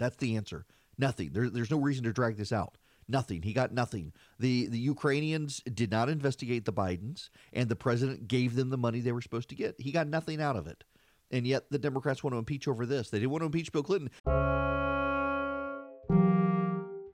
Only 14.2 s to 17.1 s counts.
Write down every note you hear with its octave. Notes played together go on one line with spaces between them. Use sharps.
C#2 C#4 G#4 C5 E5
E3 F#3 A#3 G4